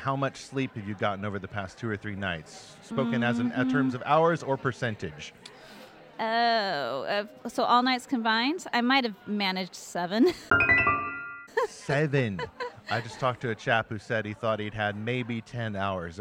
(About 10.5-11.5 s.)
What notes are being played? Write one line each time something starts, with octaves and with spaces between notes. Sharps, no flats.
F6
D#7
B6
E7
D6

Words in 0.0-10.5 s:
How much sleep have you gotten over the past two or three nights? Spoken as in, in terms of hours or percentage? oh, uh, so all nights combined, I might have managed seven.